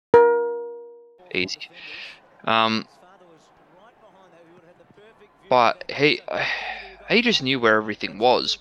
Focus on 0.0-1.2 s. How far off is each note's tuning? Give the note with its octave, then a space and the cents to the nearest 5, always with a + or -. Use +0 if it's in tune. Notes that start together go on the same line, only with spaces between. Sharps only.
A#4 +25